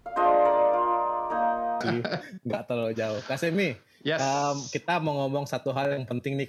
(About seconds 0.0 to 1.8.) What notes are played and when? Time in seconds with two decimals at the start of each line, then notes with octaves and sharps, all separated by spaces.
0.06 F5
0.16 G#3 D4 F4 C5 D#5
0.45 A#4 D5
0.73 F4
1.30 A#3 D#4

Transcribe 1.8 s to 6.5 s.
sih. Nggak terlalu jauh. Kak Semi, yes. um, kita mau ngomong satu hal yang penting nih